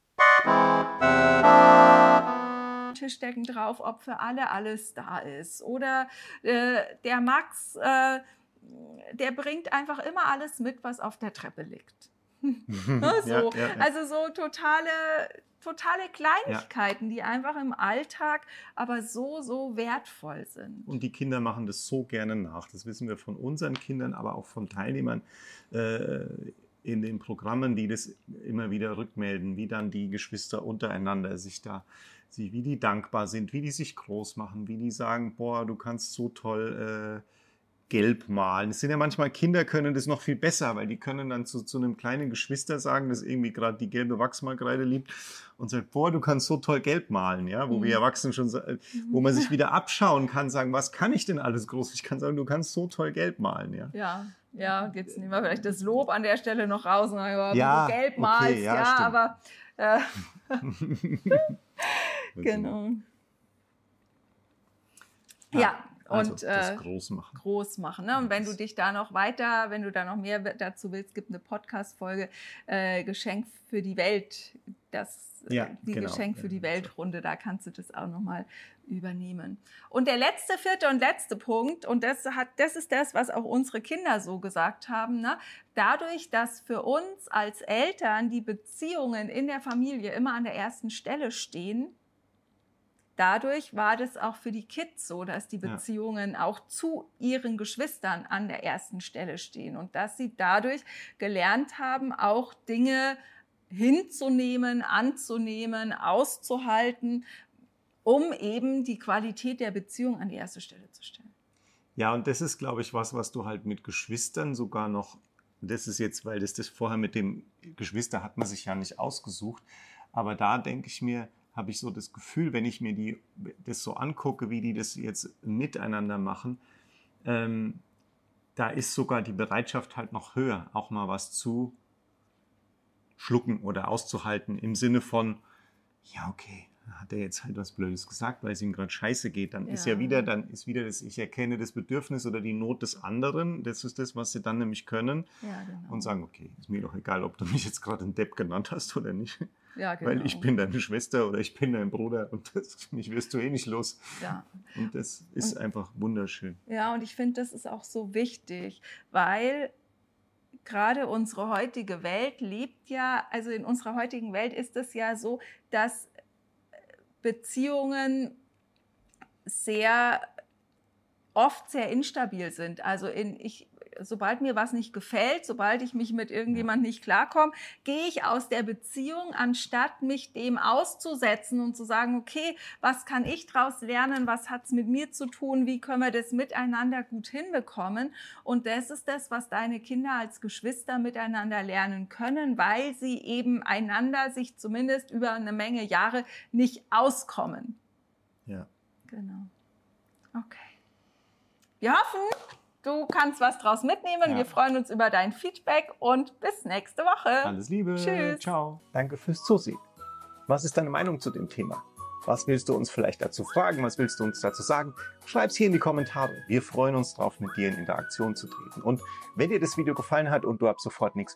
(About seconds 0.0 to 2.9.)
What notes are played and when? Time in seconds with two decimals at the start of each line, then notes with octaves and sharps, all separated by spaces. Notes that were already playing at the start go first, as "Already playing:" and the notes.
0.19 D5 D#5 F#5 C6 C#6
0.46 E3 G#3 C4 E4
1.01 E2 C3 C4 E5 F#5 E6
1.43 F3 A#3 C4 D4 E5
2.25 B3